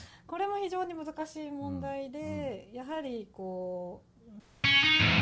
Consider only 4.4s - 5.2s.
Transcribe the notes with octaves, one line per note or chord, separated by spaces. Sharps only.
C#4
D#4
E2 G#2